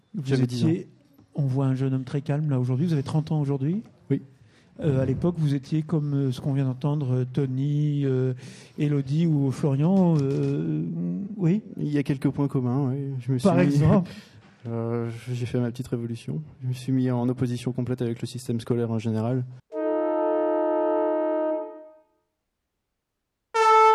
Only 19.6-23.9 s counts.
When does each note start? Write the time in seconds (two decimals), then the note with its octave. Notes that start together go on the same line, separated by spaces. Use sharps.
19.73 D#4 F4 A4
23.55 A4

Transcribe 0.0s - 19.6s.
Vous J'avais 10 étiez, on voit un jeune homme très calme, là, aujourd'hui. Vous avez 30 ans aujourd'hui Oui. Euh, à l'époque, vous étiez comme euh, ce qu'on vient d'entendre, euh, Tony, Elodie ou Florian. oui, Il y a quelques points communs. oui. Je me suis par mis- exemple. Euh, J'ai fait ma petite révolution. Je me suis mis en opposition complète avec le système scolaire en général,